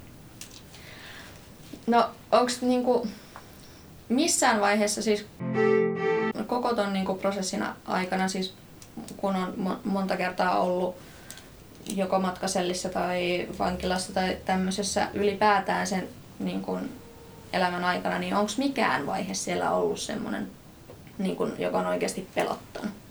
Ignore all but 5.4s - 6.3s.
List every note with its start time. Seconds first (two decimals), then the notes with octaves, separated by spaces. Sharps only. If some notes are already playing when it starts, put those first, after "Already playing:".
Already playing: C3 F3 A3
5.55 G4 A4
5.98 C3 E3 A3 G4 A4